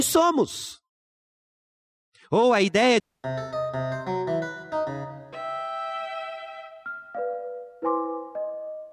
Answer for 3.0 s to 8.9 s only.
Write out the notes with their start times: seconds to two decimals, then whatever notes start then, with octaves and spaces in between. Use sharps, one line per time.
3.24 C3
3.38 A4
3.53 D#5
3.74 C3
3.92 C5
4.07 F#3
4.27 E3
4.42 B4
4.72 D#4
4.87 C#3
5.33 E5 G5
6.86 F6
7.15 B4 D5 F5
7.82 E4 B4 C5 G#5 C6 D6
8.35 D#5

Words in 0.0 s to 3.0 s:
somos. Ou a ideia